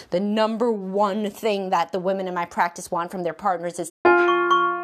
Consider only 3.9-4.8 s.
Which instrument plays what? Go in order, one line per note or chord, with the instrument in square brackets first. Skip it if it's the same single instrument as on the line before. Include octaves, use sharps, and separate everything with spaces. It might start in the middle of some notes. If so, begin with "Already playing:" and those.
[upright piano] F4 [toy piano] G#5
[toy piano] C#6
C#6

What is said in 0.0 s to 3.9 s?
The number one thing that the women in my practice want from their partners is